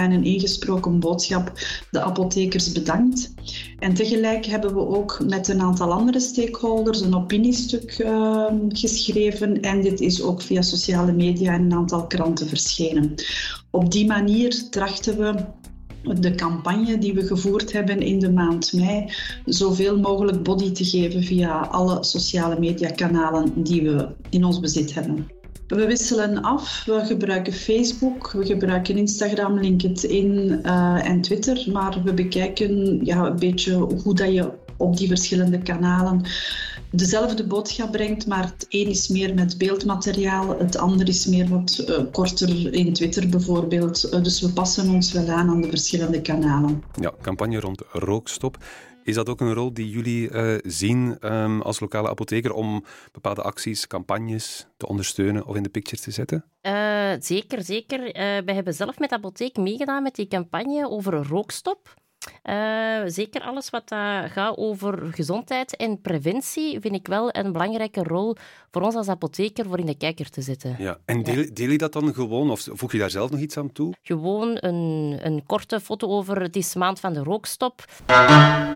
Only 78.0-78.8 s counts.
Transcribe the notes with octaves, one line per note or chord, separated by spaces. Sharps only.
B2
D3